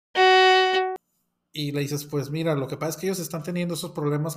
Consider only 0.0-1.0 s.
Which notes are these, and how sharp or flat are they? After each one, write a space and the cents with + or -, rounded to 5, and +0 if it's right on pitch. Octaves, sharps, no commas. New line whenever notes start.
F#4 +20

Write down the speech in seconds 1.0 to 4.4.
Y le dices, pues mira, lo que pasa es que ellos están teniendo esos problemas